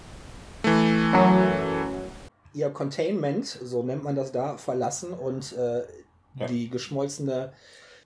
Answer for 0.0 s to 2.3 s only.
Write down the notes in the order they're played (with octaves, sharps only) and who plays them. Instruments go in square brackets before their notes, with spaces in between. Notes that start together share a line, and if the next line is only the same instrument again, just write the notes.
[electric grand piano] E3 A3
[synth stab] F#2 F#3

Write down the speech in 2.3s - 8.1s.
ihr Containment, so nennt man das da, verlassen und äh, Ja. die geschmolzene,